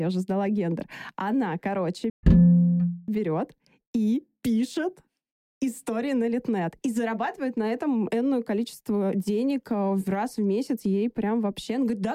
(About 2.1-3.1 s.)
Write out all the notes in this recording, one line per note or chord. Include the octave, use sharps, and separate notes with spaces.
F3 B3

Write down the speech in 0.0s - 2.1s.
я уже сдала гендер, она, короче,